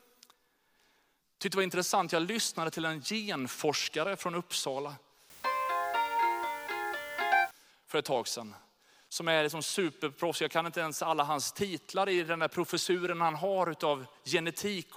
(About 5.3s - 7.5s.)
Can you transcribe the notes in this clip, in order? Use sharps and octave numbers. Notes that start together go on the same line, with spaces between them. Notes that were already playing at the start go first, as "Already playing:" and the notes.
D4 C5 C6
F4 G#4
D4 A#4 A#5
F4 G#4
D4
F4 G#4
D4
F4 G#4
G5